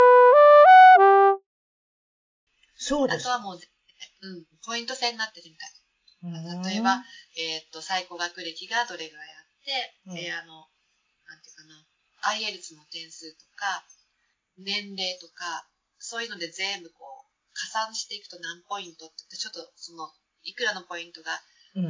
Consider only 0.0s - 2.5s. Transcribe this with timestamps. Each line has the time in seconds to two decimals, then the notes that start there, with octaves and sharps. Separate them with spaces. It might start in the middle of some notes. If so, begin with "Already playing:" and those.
Already playing: B4
0.33 D5
0.65 F#5
0.97 G4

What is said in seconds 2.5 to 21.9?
そうです。あとはもう、うん、ポイント制になってるみたい。うん。例えば、えーっと、最高学歴がどれぐらいあって、うん。で、あの、なんていうかな、IELTS の点数とか、年齢とか、そういうので全部こう、加算していくと何ポイントってちょっとその、いくらのポイントが、うん。